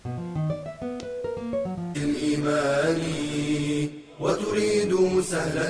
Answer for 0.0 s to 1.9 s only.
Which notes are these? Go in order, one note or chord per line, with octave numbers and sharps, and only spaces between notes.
B2
F3
D#3
D5
E5
B3
B4
A#4
A#3
C#5
F#3
F3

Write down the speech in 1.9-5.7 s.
الإيمان وتريد سهلا